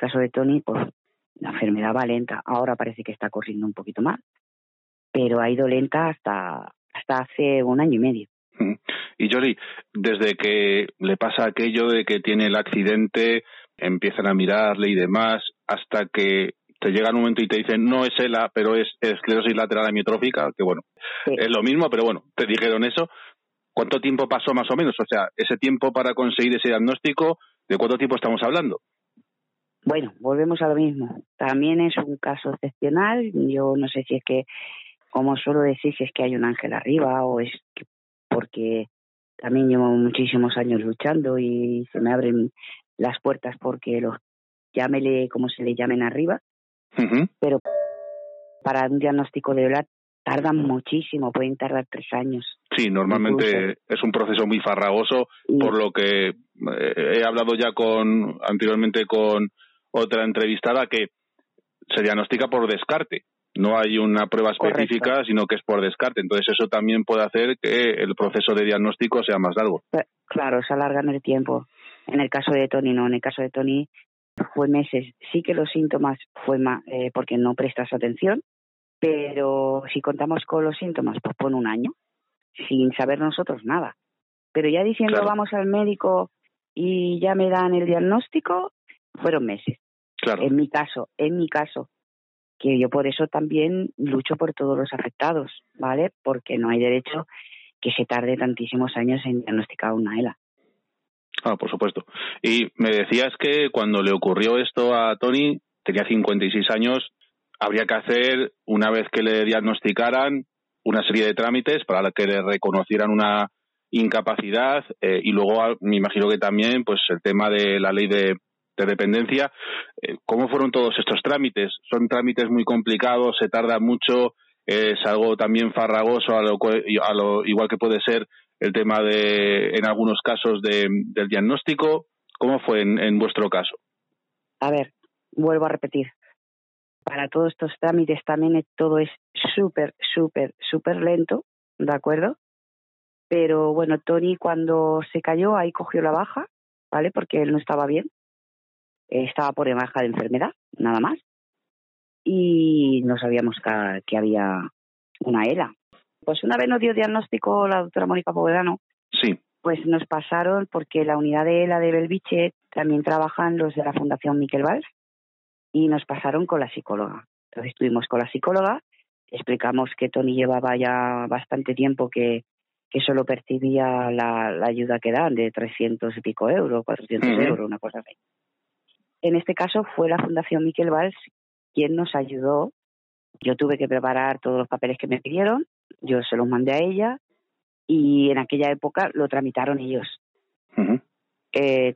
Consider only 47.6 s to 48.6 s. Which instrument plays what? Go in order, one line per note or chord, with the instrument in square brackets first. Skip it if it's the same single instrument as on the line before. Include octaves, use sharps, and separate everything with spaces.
[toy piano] G#4 D5 E5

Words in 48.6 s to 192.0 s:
para un diagnóstico de ELA tardan muchísimo, pueden tardar tres años. Sí, normalmente es un proceso muy farragoso, por lo que eh, he hablado ya con anteriormente con otra entrevistada que se diagnostica por descarte. No hay una prueba específica, sino que es por descarte. Entonces eso también puede hacer que el proceso de diagnóstico sea más largo. Claro, se alarga en el tiempo. En el caso de Tony no, en el caso de Tony fue meses. Sí que los síntomas fue más, eh, porque no prestas atención, pero si contamos con los síntomas, pues pone un año, sin saber nosotros nada. Pero ya diciendo vamos al médico y ya me dan el diagnóstico, fueron meses. Claro. En mi caso, en mi caso, que yo por eso también lucho por todos los afectados, ¿vale? Porque no hay derecho que se tarde tantísimos años en diagnosticar una ELA. Ah, por supuesto. Y me decías que cuando le ocurrió esto a Tony, tenía 56 años, habría que hacer, una vez que le diagnosticaran, una serie de trámites para que le reconocieran una incapacidad eh, y luego me imagino que también pues el tema de la ley de de dependencia. Eh, ¿Cómo fueron todos estos trámites? Son trámites muy complicados, se tarda mucho, es algo también farragoso, a lo, igual que puede ser el tema de, en algunos casos, de, del diagnóstico. ¿Cómo fue en, en vuestro caso? A ver, vuelvo a repetir. Para todos estos trámites también todo es súper, súper, súper lento, ¿de acuerdo? Pero bueno, Tony cuando se cayó ahí cogió la baja, ¿vale? Porque él no estaba bien estaba por baja de enfermedad, nada más. Y no sabíamos que, había una ELA. Pues una vez nos dio diagnóstico la doctora Mónica Povedano, sí. pues nos pasaron, porque la unidad de ELA de Belviche también trabajan los de la Fundación Miquel Valls, y nos pasaron con la psicóloga. Entonces estuvimos con la psicóloga, explicamos que Tony llevaba ya bastante tiempo que, que solo percibía la, ayuda que dan de 300 y pico euros, 400 euros, una cosa así. En este caso fue la Fundación Miquel Valls quien nos ayudó. Yo tuve que preparar todos los papeles que me pidieron, yo se los mandé a ella y en aquella época lo tramitaron ellos. Eh,